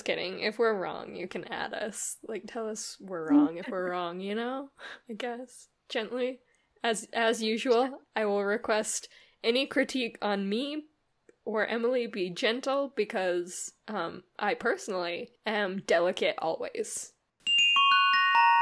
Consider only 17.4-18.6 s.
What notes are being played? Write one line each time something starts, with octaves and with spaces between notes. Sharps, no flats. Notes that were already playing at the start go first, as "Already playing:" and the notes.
F7
D#7
C#6
F#6
A#6
A#5